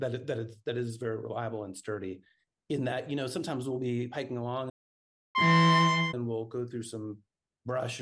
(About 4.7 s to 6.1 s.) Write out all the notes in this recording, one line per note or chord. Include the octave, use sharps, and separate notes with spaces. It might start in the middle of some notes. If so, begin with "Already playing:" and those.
E3 C6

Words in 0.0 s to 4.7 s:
that it, that it, that is very reliable and sturdy. In that, you know, sometimes we'll be hiking along